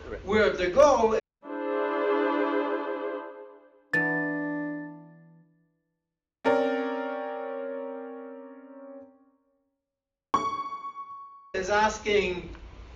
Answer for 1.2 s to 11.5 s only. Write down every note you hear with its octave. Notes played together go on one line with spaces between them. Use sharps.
D4 E4 G#4 C5
E3 B3 D4 A6
C4 C#4 A#4 D5
C#6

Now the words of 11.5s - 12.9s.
is asking